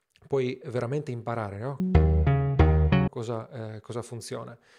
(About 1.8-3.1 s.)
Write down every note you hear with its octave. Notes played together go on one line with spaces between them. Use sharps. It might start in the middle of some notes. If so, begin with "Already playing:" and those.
Already playing: F#3
D#2
C#3
D#2 D#3
C#3 F#3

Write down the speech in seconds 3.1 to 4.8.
cosa, eh, cosa, funziona